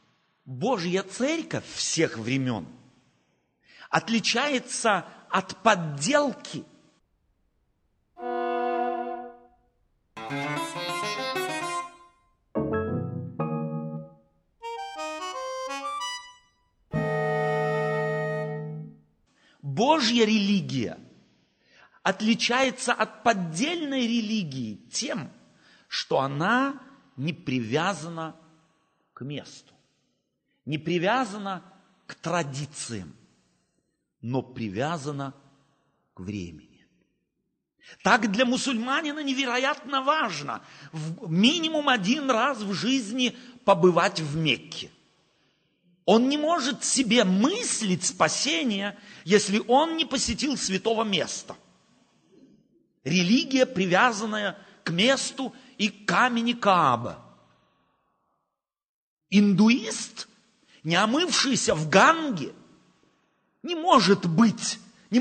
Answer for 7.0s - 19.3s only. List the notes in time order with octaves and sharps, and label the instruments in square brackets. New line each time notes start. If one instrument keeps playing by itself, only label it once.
[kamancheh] B3 F4
[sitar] A2
C#3
D3
E4
F3
F4
G#3
C4
F#4
D#4
F4
[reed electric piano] D2 C#3 F3 A3 D#4 C#5
F#2 A3 E6 G#6
G#2 C3 E3 F3 B3
D#3 E3 A#3 C#5 G#5 D#6
[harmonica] A#4
G5
D#4
F#4
C5
C#4
D6
B5
[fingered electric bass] D#3 A3 C4 [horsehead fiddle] A4 F#5 [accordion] D#5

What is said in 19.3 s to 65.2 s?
Божья религия отличается от поддельной религии тем, что она не привязана к месту, не привязана к традициям, но привязана к времени. Так для мусульманина невероятно важно минимум один раз в жизни побывать в Мекке. Он не может себе мыслить спасение, если он не посетил святого места. Религия, привязанная к месту и камени Кааба. Индуист, не омывшийся в Ганге, не может быть, не